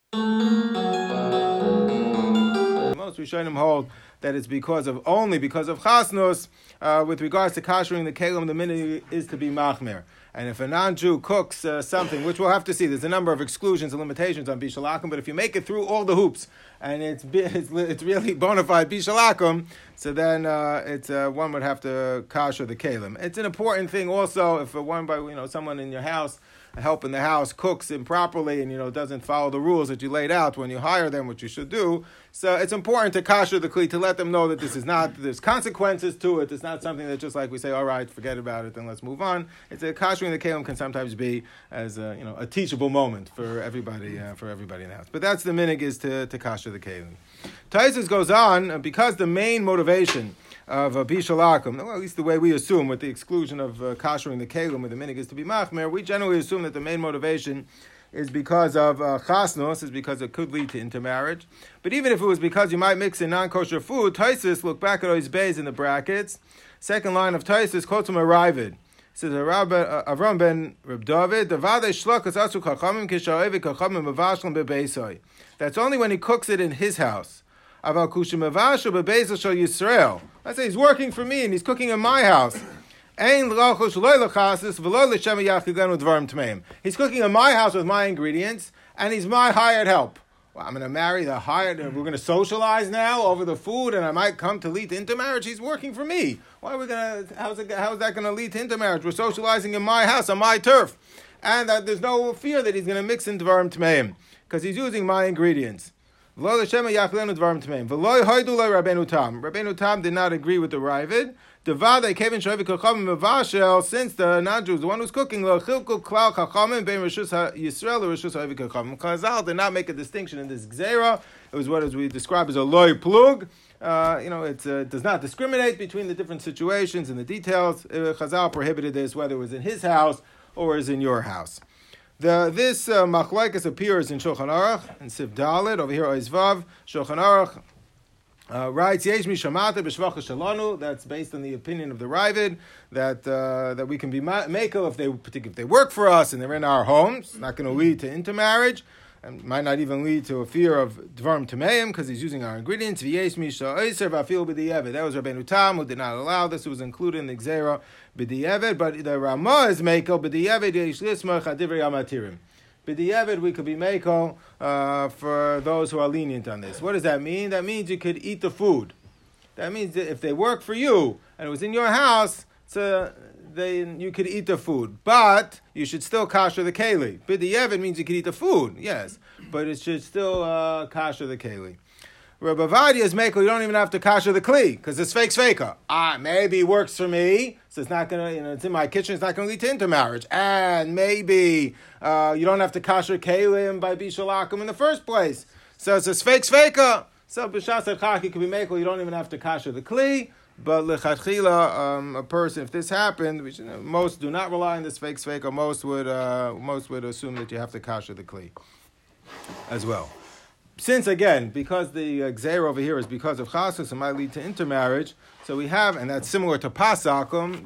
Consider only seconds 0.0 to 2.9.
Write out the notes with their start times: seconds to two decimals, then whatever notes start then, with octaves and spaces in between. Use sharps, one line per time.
0.13 A3
0.40 A#3
0.75 F#3
0.93 G#5
1.10 B1
1.32 F#3
1.60 C#2
1.88 A#2
2.14 A2
2.35 F5
2.54 G4
2.77 C2